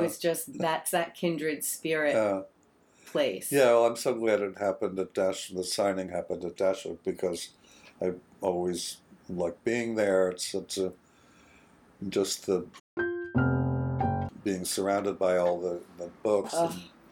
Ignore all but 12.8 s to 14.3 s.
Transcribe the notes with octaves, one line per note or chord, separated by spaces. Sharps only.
F4 G6
F1 C3 B3 F6
F#1 G5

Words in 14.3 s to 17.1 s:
being surrounded by all the, the books Oh, and